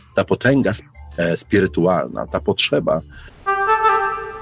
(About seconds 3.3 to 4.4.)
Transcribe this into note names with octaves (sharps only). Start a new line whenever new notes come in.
G4
A4
A4
G4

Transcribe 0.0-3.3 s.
ta potęga e, spirytualna, ta potrzeba